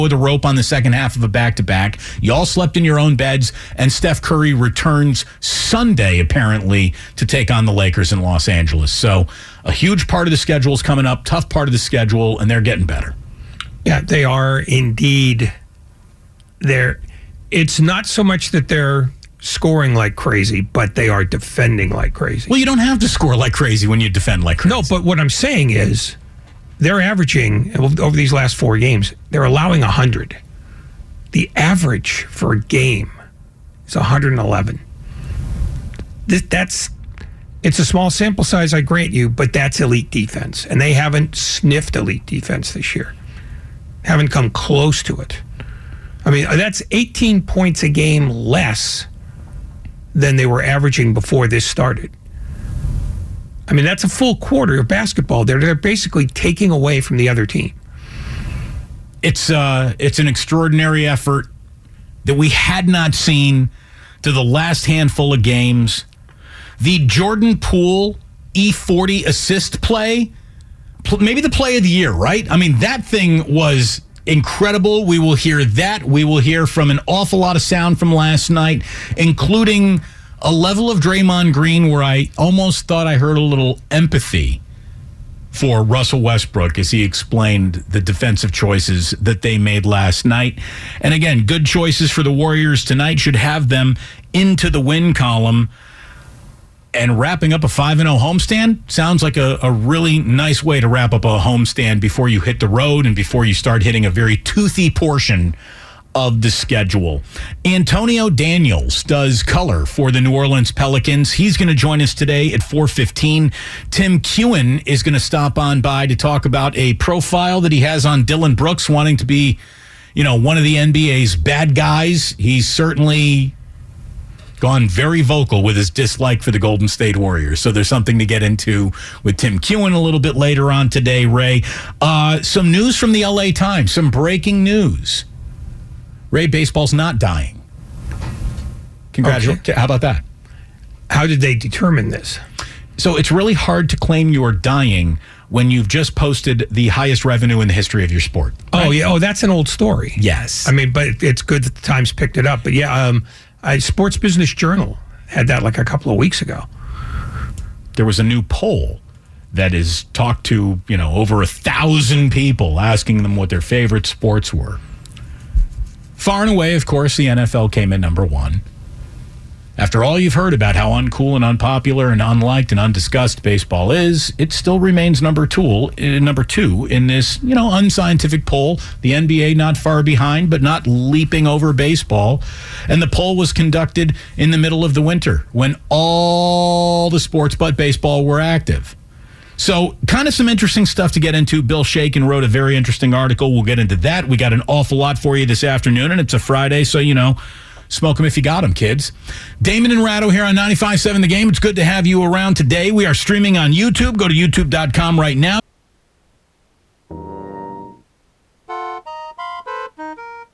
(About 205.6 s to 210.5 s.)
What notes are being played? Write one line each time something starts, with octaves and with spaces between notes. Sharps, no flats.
B1 E2 G2 A#2 A#5
F4 A4 F#5
D#5 A#5
F5 B5 C6
A4 B4 C5 B5
D#4
A#4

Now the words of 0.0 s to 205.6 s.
of the rope on the second half of a back to back. Y'all slept in your own beds, and Steph Curry returns Sunday, apparently, to take on the Lakers in Los Angeles. So a huge part of the schedule is coming up, tough part of the schedule, and they're getting better. Yeah, they are indeed. They're. It's not so much that they're scoring like crazy, but they are defending like crazy. Well, you don't have to score like crazy when you defend like crazy. No, but what I'm saying is they're averaging over these last four games, they're allowing 100. The average for a game is 111. This, that's it's a small sample size, I grant you, but that's elite defense, and they haven't sniffed elite defense this year. Haven't come close to it. I mean, that's 18 points a game less than they were averaging before this started. I mean, that's a full quarter of basketball. They're they're basically taking away from the other team. It's uh, it's an extraordinary effort that we had not seen to the last handful of games. The Jordan Poole E40 assist play, pl- maybe the play of the year, right? I mean, that thing was incredible. We will hear that. We will hear from an awful lot of sound from last night, including a level of Draymond Green where I almost thought I heard a little empathy for Russell Westbrook as he explained the defensive choices that they made last night. And again, good choices for the Warriors tonight should have them into the win column. And wrapping up a 5 0 homestand sounds like a, a really nice way to wrap up a homestand before you hit the road and before you start hitting a very toothy portion of the schedule. Antonio Daniels does color for the New Orleans Pelicans. He's going to join us today at 4:15. Tim Kewen is going to stop on by to talk about a profile that he has on Dillon Brooks wanting to be, you know, one of the NBA's bad guys. He's certainly gone very vocal with his dislike for the Golden State Warriors. So there's something to get into with Tim Kewen a little bit later on today, Ray. Uh, some news from the LA Times, some breaking news. Ray, baseball's not dying. Congratulations. Okay. How about that? How did they determine this? So it's really hard to claim you're dying when you've just posted the highest revenue in the history of your sport. Oh yeah, oh that's an old story. Yes. I mean, but it's good that the Times picked it up. But yeah, um, I, Sports Business Journal had that like a couple of weeks ago. there was a new poll that is talked to, you know, over a thousand people asking them what their favorite sports were. Far and away, of course, the NFL came in number one. After all you've heard about how uncool and unpopular and unliked and undiscussed baseball is, it still remains number two, uh, number two in this, you know, unscientific poll. The NBA not far behind, but not leaping over baseball. And the poll was conducted in the middle of the winter when all the sports but baseball were active. So, kind of some interesting stuff to get into. Bill Shaikin wrote a very interesting article. We'll get into that. We got an awful lot for you this afternoon, and it's a Friday, so you know, smoke them if you got them, kids. Damon and Ratto here on 95.7 The Game. It's good to have you around today. We are streaming on YouTube. Go to youtube.com right now.